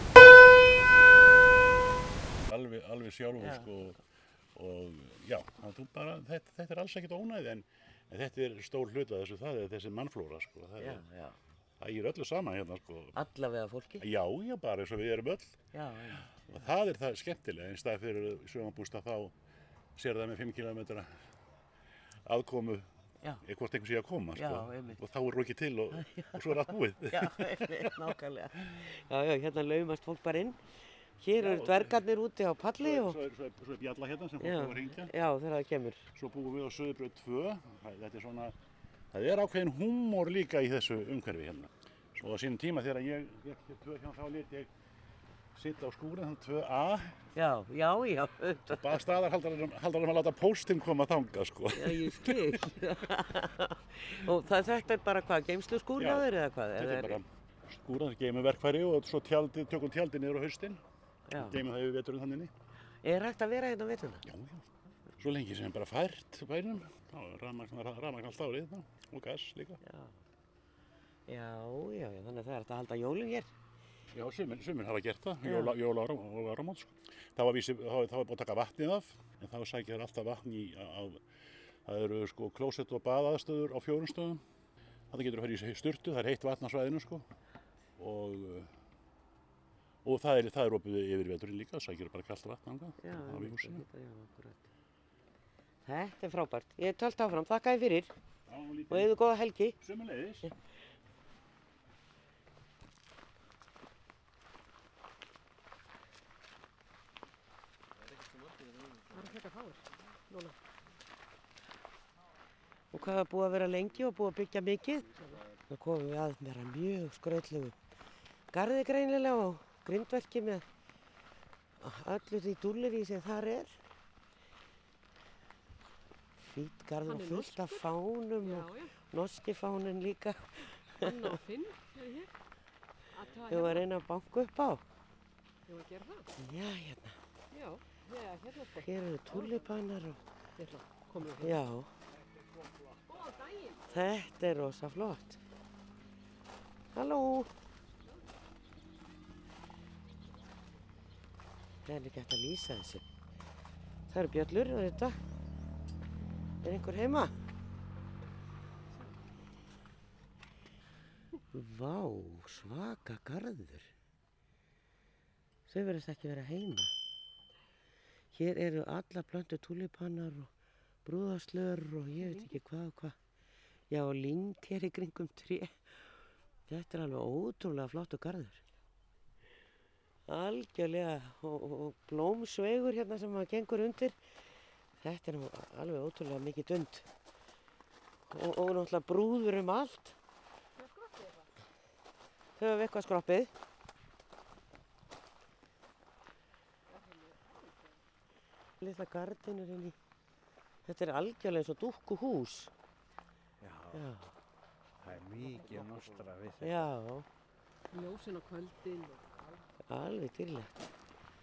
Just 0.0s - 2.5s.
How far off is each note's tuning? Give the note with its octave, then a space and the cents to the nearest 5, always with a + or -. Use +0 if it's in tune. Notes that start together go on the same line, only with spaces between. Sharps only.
B4 +25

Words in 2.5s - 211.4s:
alveg, alveg sjálfur Já. sko. Og já, það, bara, þetta, þetta er alls ekkert ónæði en, en þetta er stór hluta þessu, það er þessi mannflóra sko. Það, Já, er, já. það er öllu sama hérna sko. Allavega fólki. Já, já, bara eins og við erum öll. Já, já. Og það er það skemmtilega, stað fyrir sögambústa þá sér það með 5 km aðkomu eða hvort einhver sé að koma Já, sko. einmitt. og þá er rokið til og, og svo er allt búið. já, nákvæmlega. Já, já, hérna laumast fólk bara inn. Hér eru dvergarnir úti á palli Svo, og... svo, er- svo, er- svo er bjalla hérna sem fólk Já, á að ringja. já, þegar það kemur. Svo búum við á Söðubröð 2. Það- Þetta er svona, það er ákveðin húmor líka í þessu umhverfi hérna. Svo á sínum tíma þegar ég gekk hér 2 hjá þá lit ég sitta á skúrin, þannig 2A. Já, já, já. Bara staðarhaldarum haldarum að láta póstinn koma þanga sko. Já, ég skil. og það, þetta er bara hvað, geimslu skúr Já, á þeir eða hvað? Þetta er bara skúran, geymum verkfæri og svo tjaldi, tökum tjaldi niður á haustin. Já. Geymum það yfir veturinn þannig. Er hægt að vera hérna veituna? Já, já. Svo lengi sem bara fært rafmagn rafmagn allt árið og gas líka. Já. Já, já, þannig að það er hægt að halda jólinn hér. Já, sumir hafa gert það, jóla, jóla ára og áramót. Sko. Það var búin að taka vatnið af, en þá sækja þær alltaf vatn í, á, það eru sko klósett og baðaðstöður á fjórun stöðum. Það getur að fara í sturtu, það er heitt vatn á svæðinu sko. Og, uh, og það er, er opið yfir veturinn líka, það sækir bara kallt vatn ánga Já, á húsinu. þetta, já, er frábært. Ég er tölt áfram, þakka þér fyrir og eigðu góða helgi. Sumulegis. Og hvað er búið að vera lengi og búið að byggja mikið? Nú komum við að að mjög skrautlegu garði greinilega og grindverki með öllu því dúlleri sem þar er. Fýtt garður og fullt af fánum Já, og já, norski fánin líka. Anna og Finn eru hér. Þau var að reyna að banka upp á. Ég var að gera það. Já, hérna. Já, hérna. Hér eru tulipanar og... Við. Já, þetta er rosa flott. Halló. Það er ekki hægt að lýsa þessu. Það eru bjöllur og þetta. Er einhver heima? Vá, svaka garður. Þau verðast ekki vera heima. Hér eru alla plöntu tulipanar og brúðaslör og ég veit ekki hvað og hvað. Já, og lyng hér í kringum tré. Þetta er alveg ótrúlega flottu garður. Algjörlega og, og, og blómsveigur hérna sem maður gengur undir. Þetta er alveg ótrúlega mikið dund. Og, og náttúrulega brúður um allt. Þau hefur eitthvað skroppið. Lilla gardinur inn í. Þetta er algjörlega eins og dúkkuhús. Já, Já, það er mikið nostra við þetta. já, Ljósin á kvöldin. alveg dýrlegt.